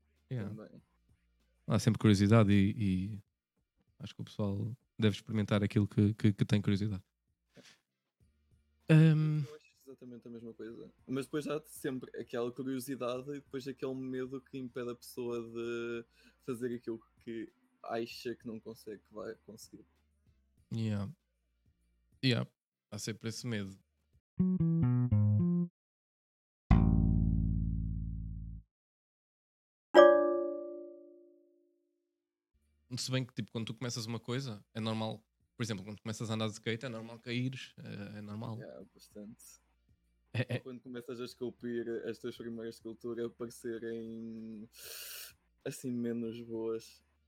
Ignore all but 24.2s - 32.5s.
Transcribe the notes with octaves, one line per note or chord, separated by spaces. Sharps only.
F#3
E3
B2
G#2
F3
A1 F#2
D4 F4 C#5 D5 D6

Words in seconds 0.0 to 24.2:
yeah. também. há sempre curiosidade e, e acho que o pessoal deve experimentar aquilo que, que, que tem curiosidade. Hum, Eu acho exatamente a mesma coisa. Mas depois há sempre aquela curiosidade e depois aquele medo que impede a pessoa de fazer aquilo que acha que não consegue, que vai conseguir. yeah. Yeah. Há sempre esse medo.